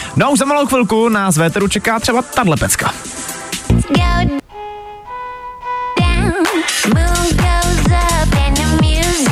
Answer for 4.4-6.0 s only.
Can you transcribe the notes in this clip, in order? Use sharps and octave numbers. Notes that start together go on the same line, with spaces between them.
G#4
B4
B4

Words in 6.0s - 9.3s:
down, goes